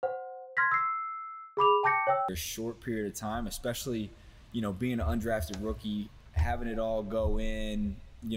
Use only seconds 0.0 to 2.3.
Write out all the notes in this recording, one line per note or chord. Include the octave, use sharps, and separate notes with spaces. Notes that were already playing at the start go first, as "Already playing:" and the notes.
C5 F#5
C6 F6 G#6 A#6 B6
E6 C7
G#4 B5 D6 F7
G5 A5 D6 G6 A#6 C#7
C#5 G5 E6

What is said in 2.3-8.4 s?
a short period of time, especially you know being an undrafted rookie, having it all go in, you